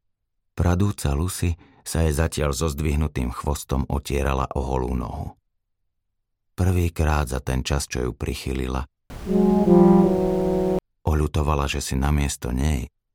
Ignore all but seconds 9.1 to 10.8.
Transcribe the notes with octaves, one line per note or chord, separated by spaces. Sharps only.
F#3 G#3
F3 G3
E3 F#3